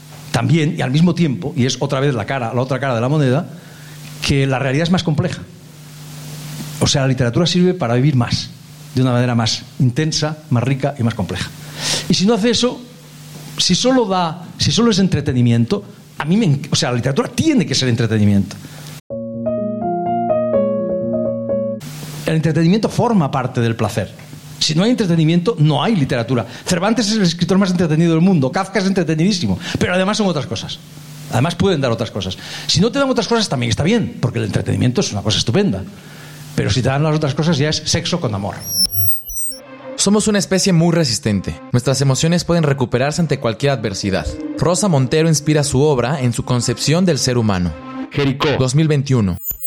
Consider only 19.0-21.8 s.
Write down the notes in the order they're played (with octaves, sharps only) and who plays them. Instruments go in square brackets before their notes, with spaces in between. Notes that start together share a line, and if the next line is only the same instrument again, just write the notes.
[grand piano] A#2 C#5
A#2
D#5
G#3
F3 F5
A#2 F5
A#2 D#5
G#3 C#5
F3
C#5
A#2
D#5
A#2 C#5
G#3 C#5